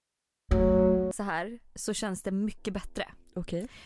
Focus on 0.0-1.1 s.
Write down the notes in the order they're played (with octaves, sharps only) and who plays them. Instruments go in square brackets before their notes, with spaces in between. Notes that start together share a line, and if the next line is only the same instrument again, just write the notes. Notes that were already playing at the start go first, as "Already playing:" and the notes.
[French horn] F#3 [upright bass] A3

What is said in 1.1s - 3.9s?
så här så känns det mycket bättre. Okej.